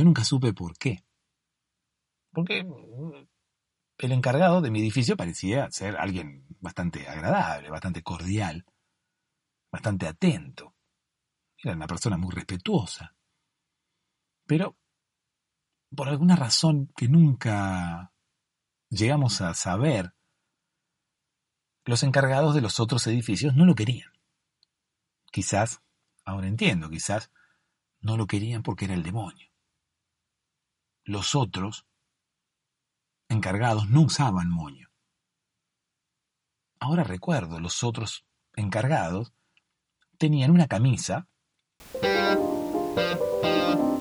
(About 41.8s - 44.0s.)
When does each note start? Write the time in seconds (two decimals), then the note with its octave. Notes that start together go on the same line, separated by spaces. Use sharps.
41.94 C5
42.03 G3 G4 B4
42.14 F4 G#4
42.26 D#4 G4
42.38 D4 F4
42.50 D4 F4
42.73 F4 G#4
42.97 F3 B4 D5
43.11 C5
43.20 B4 D5
43.32 G4 B4
43.43 F3 D#4 G4
43.55 D4 F4
43.68 D4
43.79 C4 D#4